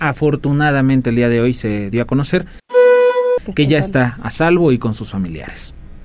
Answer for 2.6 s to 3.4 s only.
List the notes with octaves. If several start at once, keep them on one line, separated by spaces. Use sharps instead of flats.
B4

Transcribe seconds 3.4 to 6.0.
que ya está a salvo y con sus familiares.